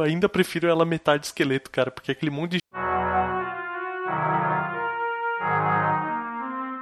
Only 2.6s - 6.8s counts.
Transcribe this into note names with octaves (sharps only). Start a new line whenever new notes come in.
E2 B2 F#3 F#4
F#4
F4
F#4
F2 C3 D#3 F#3 E4
F4
A#4
G#2 D#3 F#3 G#4
D#4
A#3
C4